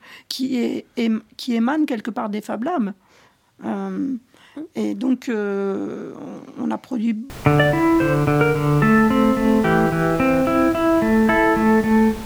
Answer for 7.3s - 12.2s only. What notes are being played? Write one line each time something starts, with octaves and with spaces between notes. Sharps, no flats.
D3
D5
E4
D3 C5
D3
A#4
D3
A3 A4
C4
A3
E3 G4
E3
C4
E4
E4
A3
E4 A4
A3
A3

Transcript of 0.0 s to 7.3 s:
qui, est, qui émane quelque part des Fab et donc, on a produit